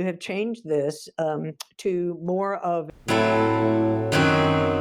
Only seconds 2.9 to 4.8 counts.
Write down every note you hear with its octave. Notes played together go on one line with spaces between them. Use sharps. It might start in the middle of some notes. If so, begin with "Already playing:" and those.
A2 F#3 C4 E4 A4
A2
F#2 D#3 F#3 C4 F#4